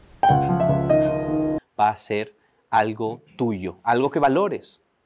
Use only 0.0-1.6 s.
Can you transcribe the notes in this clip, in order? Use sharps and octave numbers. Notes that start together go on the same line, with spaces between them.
G5
C#2 F#5
F3
E5
C#2
D#3 D#5
D#3
D#3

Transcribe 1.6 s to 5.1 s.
va a ser algo tuyo, algo que valores.